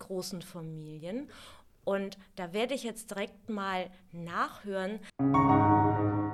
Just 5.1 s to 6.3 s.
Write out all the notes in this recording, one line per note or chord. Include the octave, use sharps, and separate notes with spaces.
C#3
G#1 A#5 C#6
G#2 F#5 A#5
G#2
G#2
G#2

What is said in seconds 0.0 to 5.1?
großen Familien. Und da werde ich jetzt direkt mal nachhören.